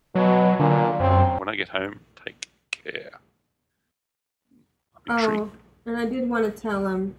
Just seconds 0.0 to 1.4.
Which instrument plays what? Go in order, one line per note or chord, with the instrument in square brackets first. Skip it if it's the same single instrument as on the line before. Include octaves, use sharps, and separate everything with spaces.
[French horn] B2 [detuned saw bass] F#3
[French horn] A#2 [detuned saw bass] D3
[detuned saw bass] F#2 [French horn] C4